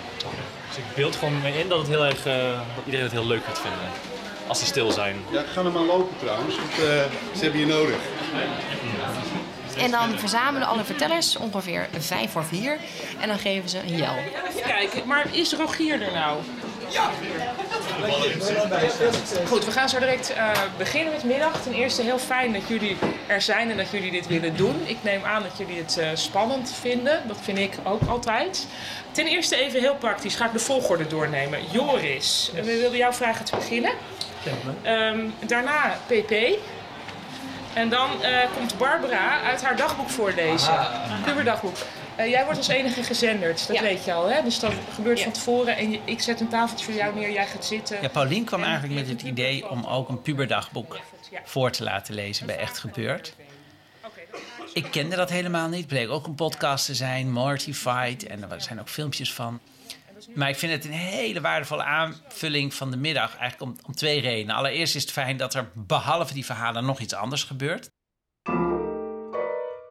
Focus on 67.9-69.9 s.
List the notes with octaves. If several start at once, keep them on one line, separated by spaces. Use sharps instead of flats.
C#2 F3 F5 B5 D6 E7
A3 D#4 G4 A#4
A#4 B4 D5 D#5 C#6